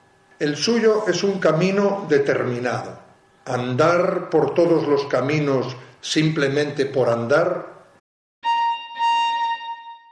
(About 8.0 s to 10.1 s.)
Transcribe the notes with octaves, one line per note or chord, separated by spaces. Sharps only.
A#5
A#5